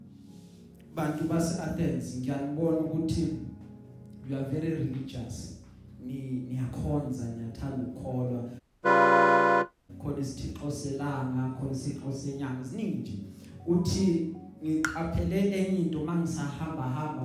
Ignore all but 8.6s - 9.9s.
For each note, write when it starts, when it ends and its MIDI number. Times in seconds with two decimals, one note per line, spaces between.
8.85 9.61 49
8.85 9.61 55
8.85 9.61 65
8.85 9.61 71